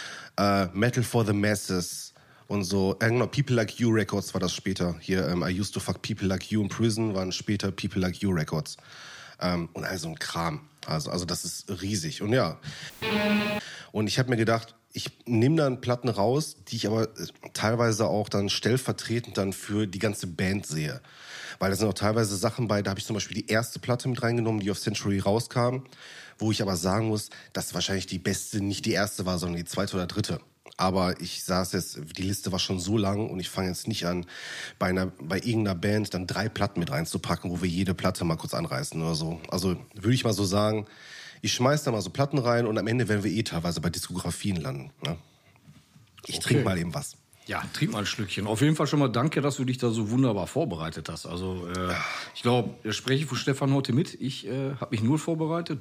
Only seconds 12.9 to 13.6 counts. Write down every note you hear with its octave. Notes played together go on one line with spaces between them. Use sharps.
A3
G#3
G#3
G#3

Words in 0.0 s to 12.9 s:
Äh, Metal for the Masses und so. Äh, genau, People Like You Records war das später. Hier, ähm, I used to fuck People Like You in Prison waren später People Like You Records. Ähm, und also ein Kram. Also, also das ist riesig. Und ja,